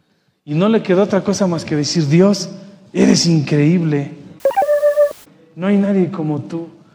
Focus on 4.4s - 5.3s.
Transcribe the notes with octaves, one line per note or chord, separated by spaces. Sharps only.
C#5
A#5
G5
D5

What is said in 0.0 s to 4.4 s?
Y no le quedó otra cosa más que decir, Dios, eres increíble,